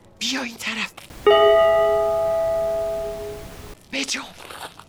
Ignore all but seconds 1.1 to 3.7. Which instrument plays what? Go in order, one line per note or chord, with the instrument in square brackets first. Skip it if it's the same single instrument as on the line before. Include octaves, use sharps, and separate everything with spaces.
[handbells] G#4 E5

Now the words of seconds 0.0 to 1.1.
بیا این طرف.